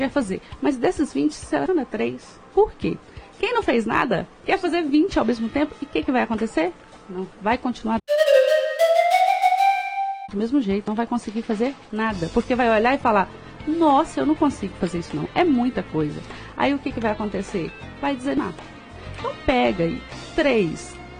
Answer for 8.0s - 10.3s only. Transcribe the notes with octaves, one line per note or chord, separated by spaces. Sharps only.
D5
D#5
C#5
C5
D#5
E5
F5
F#5
G5
F#5
G5